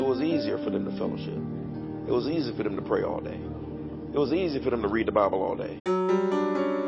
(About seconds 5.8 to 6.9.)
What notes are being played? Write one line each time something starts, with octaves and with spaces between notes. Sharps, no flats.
F#3
G3
D4
C#4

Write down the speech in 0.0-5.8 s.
So it was easier for them to fellowship. It was easy for them to pray all day. It was easy for them to read the Bible all day.